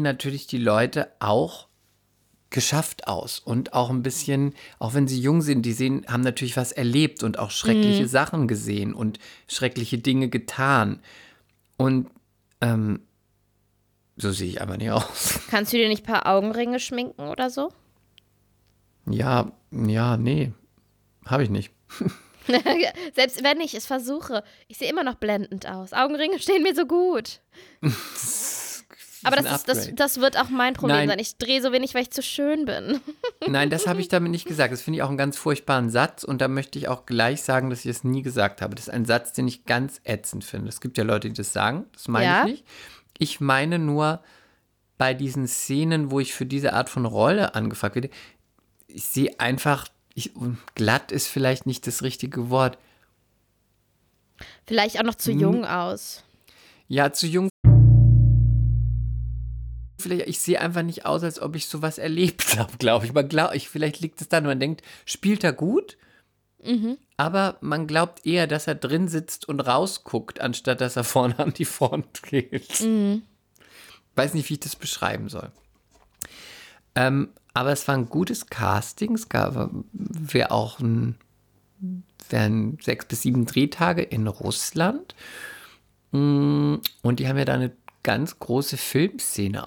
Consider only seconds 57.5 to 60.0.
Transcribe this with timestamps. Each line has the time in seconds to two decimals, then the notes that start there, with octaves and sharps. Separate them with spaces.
57.64 A#1 A#2 D3